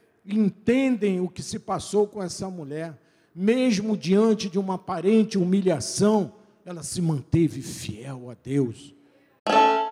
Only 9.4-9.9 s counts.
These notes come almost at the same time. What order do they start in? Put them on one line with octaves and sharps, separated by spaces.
A3 C#4 A4